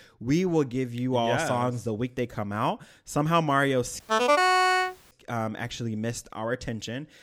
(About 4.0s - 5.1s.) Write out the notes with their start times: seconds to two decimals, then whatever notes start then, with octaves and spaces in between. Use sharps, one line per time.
4.10 A3
4.19 B3
4.28 D4
4.37 F#4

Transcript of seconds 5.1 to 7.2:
um, actually missed our attention.